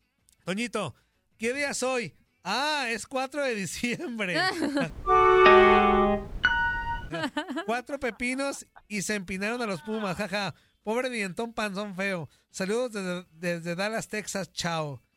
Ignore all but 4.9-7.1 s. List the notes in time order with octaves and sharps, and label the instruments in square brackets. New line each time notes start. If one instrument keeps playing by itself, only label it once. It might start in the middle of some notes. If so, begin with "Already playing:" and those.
[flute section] F#4 A4 D6
[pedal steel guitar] G#3 G4 D#5
[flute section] A#5 [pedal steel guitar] F#6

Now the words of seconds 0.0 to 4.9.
Toñito, ¿qué día es hoy? Ah, es 4 de diciembre.